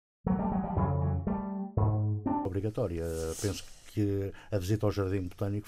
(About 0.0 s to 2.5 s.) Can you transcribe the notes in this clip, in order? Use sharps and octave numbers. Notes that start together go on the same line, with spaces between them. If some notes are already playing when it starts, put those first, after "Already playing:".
F#3 G#3
G3 A3
F#3 G#3
F3 G3
F2 C#3 E3 F#3
E3 F#3
G3 A3
G#2
C4 D4